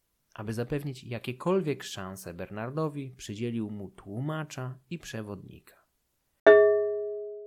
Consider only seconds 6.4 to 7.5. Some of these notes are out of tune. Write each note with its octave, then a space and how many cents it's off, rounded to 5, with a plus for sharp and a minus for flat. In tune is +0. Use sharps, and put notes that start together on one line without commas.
G#4 +0 E5 -45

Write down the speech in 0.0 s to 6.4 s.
Aby zapewnić jakiekolwiek szanse Bernardowi, przydzielił mu tłumacza i przewodnika.